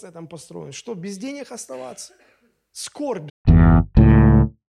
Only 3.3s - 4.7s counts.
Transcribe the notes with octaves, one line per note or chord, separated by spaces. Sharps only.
G1 E2
C#2 A2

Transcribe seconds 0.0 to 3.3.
на этом построен. Что, без денег оставаться? Скорбь